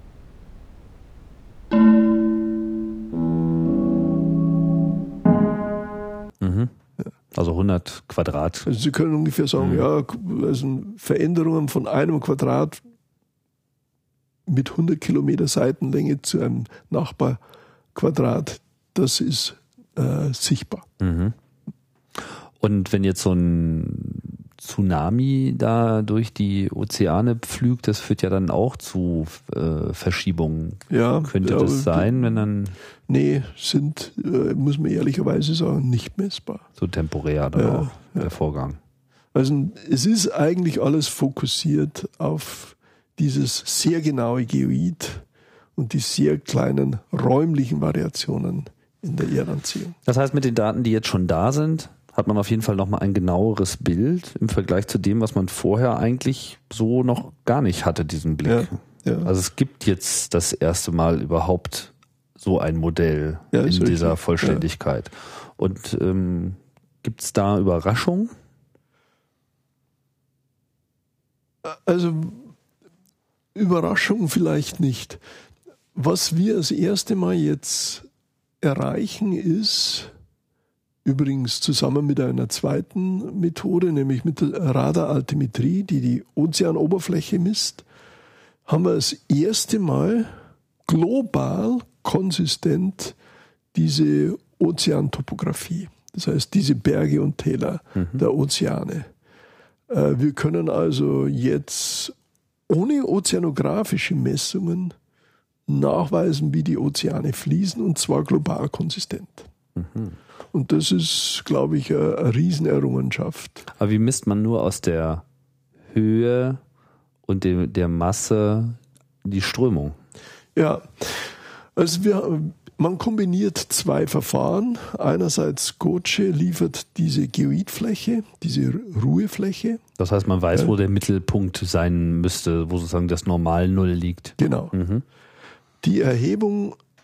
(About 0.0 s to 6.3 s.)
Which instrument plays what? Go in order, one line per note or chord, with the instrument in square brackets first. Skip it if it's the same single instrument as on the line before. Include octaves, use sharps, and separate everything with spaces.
[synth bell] A3 E4
[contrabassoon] E2
[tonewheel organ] E3 G3 C#4
[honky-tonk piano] G#3